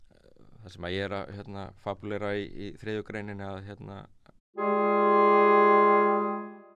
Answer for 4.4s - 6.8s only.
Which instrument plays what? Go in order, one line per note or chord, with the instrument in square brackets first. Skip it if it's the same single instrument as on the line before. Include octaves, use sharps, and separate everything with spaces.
[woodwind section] G3 G#3 F4 G4 G#4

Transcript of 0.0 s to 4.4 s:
það sem að ég er að hérna, fabulera í, í þriðju greininni að hérna,